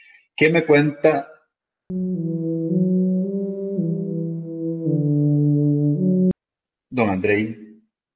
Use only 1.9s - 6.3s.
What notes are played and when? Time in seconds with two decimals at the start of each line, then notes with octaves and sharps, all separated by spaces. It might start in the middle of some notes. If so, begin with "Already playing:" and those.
Already playing: F#3
2.15 E3
2.69 F#3
3.24 G3
3.78 E3
4.87 D3
5.96 F#3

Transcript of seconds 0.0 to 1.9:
¿Qué me cuenta